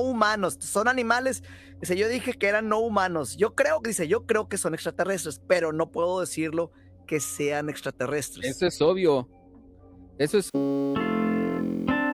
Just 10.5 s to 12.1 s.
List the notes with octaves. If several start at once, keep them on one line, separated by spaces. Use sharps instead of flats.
C#3
F1 A3 F4
C4 D4 A5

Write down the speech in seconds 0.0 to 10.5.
humanos. ¿Son animales? Dice, yo dije que eran no humanos. Yo creo que dice, yo creo que son extraterrestres, pero no puedo decirlo que sean extraterrestres. Eso es obvio. Eso es